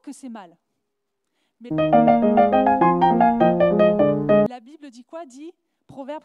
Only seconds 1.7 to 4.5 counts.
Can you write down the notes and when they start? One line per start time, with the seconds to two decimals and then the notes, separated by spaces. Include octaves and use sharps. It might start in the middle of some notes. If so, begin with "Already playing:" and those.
Already playing: D#3
1.78 D#5
1.93 A#3 D5 F5
2.07 D5 F5
2.22 G#3 D#5
2.37 D5 F5
2.51 C4 D#5 G5
2.66 F5 G#5
2.81 F3 G#5 C6
3.01 G5 A#5
3.10 A#3
3.20 F5 G#5
3.40 F3 D#5 G5
3.60 D5
3.71 G#3
3.79 D#5
3.99 D3 D5
4.29 G#3 D#5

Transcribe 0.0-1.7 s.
que c'est mal. Mais